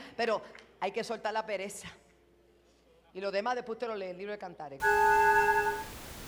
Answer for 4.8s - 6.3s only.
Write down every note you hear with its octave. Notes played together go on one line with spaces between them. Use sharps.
G#4 A5 F#6 G#6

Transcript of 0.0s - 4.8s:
Pero hay que soltar la pereza. Y lo demás después te lo lee el libro de Cantares.